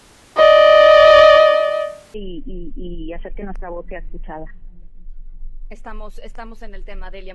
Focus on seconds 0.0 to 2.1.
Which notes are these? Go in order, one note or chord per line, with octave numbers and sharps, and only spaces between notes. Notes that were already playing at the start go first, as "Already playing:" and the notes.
D5 D#5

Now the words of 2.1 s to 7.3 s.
y, y, y hacer que nuestra voz sea escuchada. Estamos, estamos en el tema, Delia.